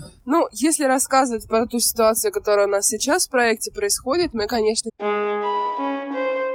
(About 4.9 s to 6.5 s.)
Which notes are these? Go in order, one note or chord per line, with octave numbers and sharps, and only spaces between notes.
G#3
B5
C#4
C5